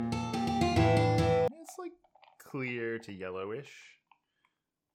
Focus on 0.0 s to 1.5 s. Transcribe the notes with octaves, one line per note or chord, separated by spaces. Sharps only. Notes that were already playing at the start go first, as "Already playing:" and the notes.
Already playing: A#2
A4
A#2 G4
G4
F4
A2 E3 E4
D4
A2 E3 E4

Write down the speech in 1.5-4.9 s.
It's like clear to yellowish.